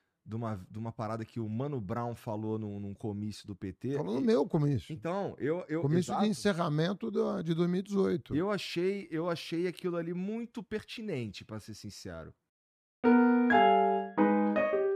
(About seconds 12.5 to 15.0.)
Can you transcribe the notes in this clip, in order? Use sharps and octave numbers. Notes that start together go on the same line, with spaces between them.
B3 A#4
G3 A4 F5 G#5 G#6
G#3 D#4 B4
C#5 D#5
G4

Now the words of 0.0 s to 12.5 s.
de uma, de uma parada que o Mano Brown falou num, num comício do PT. Falou no meu comício. Então, eu. eu comício exato, de encerramento do, de 2018. Eu achei, eu achei aquilo ali muito pertinente, para ser sincero.